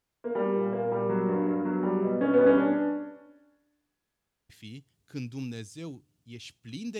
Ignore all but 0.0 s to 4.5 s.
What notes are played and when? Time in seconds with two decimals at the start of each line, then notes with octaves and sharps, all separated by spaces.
0.24 A#3
0.35 G3
0.55 A#2
0.72 A#2 A#3
0.92 G3
1.09 F#3
1.28 G2
1.47 G2
1.65 F#3
1.83 G3
2.02 B2
2.20 B2 C#4
2.33 B3
2.39 G3
2.46 C#4
2.57 D4